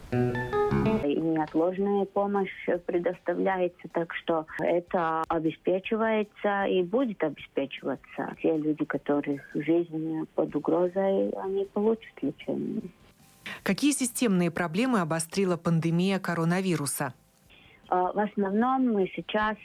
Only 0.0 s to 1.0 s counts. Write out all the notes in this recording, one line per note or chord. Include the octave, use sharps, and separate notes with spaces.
B2
A5
G#4
C#2
A3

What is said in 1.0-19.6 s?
и неотложная помощь предоставляется, так что это обеспечивается и будет обеспечиваться. Те люди, которых жизнь под угрозой, они получат лечение. Какие системные проблемы обострила пандемия коронавируса? А, в основном мы сейчас